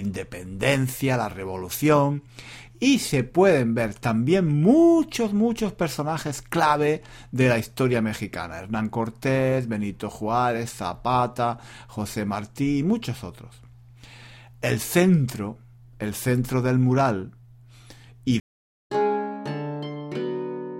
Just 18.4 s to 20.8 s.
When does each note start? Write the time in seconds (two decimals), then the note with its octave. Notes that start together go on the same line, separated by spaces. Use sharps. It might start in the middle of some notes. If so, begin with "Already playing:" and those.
18.91 G#3 C#4 G#4
19.45 D3 A5
19.82 C6
20.12 F#3 B3